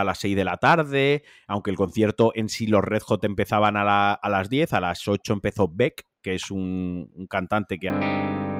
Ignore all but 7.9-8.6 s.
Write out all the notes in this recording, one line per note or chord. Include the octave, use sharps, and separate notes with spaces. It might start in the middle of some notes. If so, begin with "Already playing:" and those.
Already playing: G2 D3 G#3 C4
D#4 G4